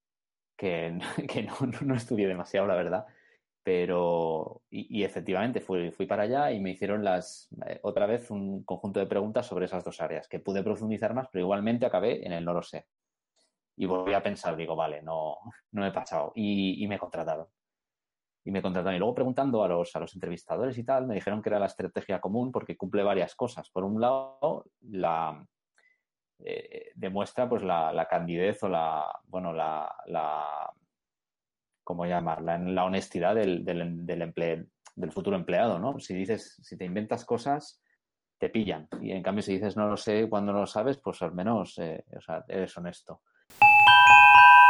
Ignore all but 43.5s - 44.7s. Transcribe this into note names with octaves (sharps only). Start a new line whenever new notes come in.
G#5 E7
E7
B5 G6 G7
D#7
G#5 E7
B5 G6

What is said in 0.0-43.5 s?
que, no, estudié demasiado, la verdad. Pero, y, efectivamente fui, fui, para allá y me hicieron las, eh, otra vez un conjunto de preguntas sobre esas dos áreas, que pude profundizar más, pero igualmente acabé en el no lo sé. Y volví a pensar, digo, vale, no, no he pasado. Y, y me contrataron y me contrataron. Y luego preguntando a los, a los entrevistadores y tal, me dijeron que era la estrategia común porque cumple varias cosas. Por un lado, la eh, demuestra pues la, la, candidez o la, bueno, la, la ¿cómo llamarla? La honestidad del, del, del, del futuro empleado, ¿no? Si dices, si te inventas cosas, te pillan. Y en cambio, si dices no lo sé cuando no lo sabes, pues al menos eh, o sea, eres honesto.